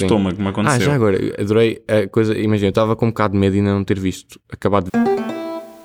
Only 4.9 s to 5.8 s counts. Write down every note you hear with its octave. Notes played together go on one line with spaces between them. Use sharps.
A#3
G4
A3
E4